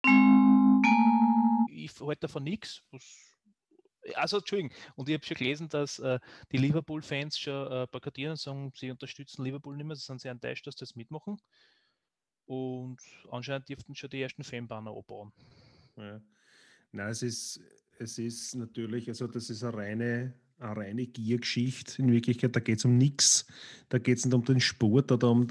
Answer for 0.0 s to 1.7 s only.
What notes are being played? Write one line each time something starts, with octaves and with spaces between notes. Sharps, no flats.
G#3 C4
A3 A#3 G#5